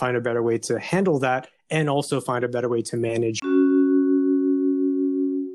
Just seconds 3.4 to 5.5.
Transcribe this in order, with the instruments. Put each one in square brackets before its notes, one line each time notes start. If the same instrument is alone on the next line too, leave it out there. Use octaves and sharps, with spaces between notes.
[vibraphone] C#4 F#4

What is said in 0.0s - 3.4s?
find a better way to handle that and also find a better way to manage